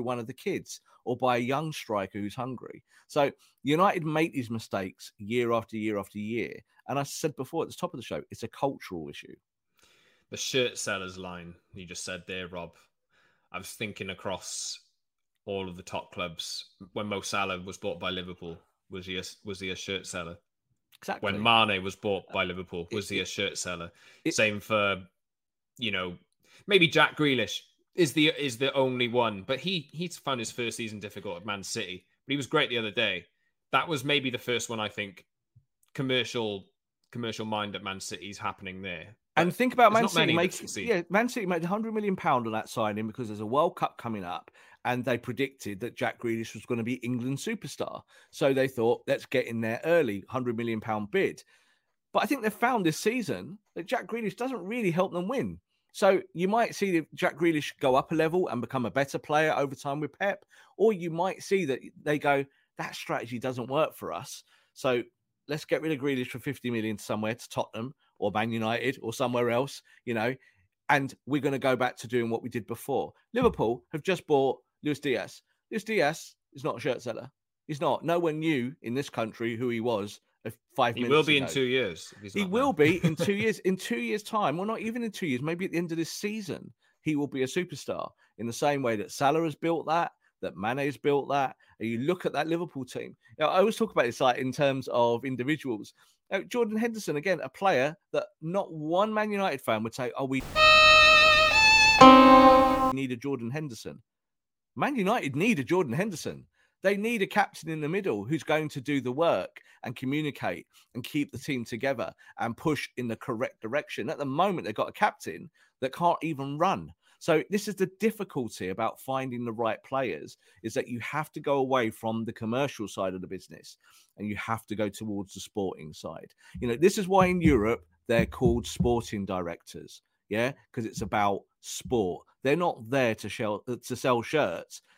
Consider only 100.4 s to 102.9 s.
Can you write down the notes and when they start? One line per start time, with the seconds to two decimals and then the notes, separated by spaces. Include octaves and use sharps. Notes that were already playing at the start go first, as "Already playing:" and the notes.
100.57 D#5 E6
101.53 A5
102.01 C4 C#4 D#4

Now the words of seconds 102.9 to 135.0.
need a Jordan Henderson." Man United need a Jordan Henderson. They need a captain in the middle who's going to do the work and communicate and keep the team together and push in the correct direction. At the moment, they've got a captain that can't even run. So this is the difficulty about finding the right players is that you have to go away from the commercial side of the business and you have to go towards the sporting side. You know, this is why in Europe they're called sporting directors. Yeah, because it's about sport. They're not there to sell to sell shirts.